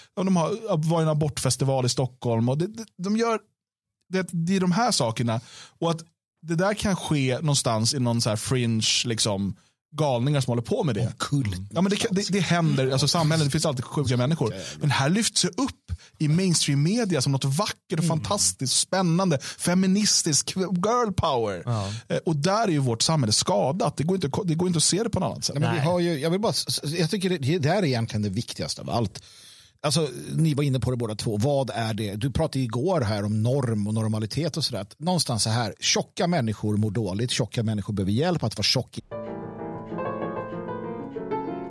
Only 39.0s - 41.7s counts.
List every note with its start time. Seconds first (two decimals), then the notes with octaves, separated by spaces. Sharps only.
39.11 A2 D5
39.27 E3 G3 A#3
39.43 A2
39.58 E3 G3 A#3
39.74 A2
39.90 F3 G#3
39.98 C5
40.05 A2 C#5
40.21 F3 G#3 C#5
40.36 A2 C5
40.52 F3 A#3
40.68 A2 B4
40.84 F3 A#3
40.99 C#3
41.16 F#3 A3
41.31 C#3 A4
41.46 F#3 A3 F4